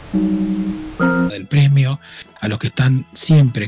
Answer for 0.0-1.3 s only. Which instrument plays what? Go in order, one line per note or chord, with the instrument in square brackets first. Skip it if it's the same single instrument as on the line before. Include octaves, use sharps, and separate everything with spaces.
[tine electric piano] F#3 G3 [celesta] D#4
[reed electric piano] F3 C4 [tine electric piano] A#4 C5 A#5 [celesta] D#6 F6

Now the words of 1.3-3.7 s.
del premio, a los que están siempre,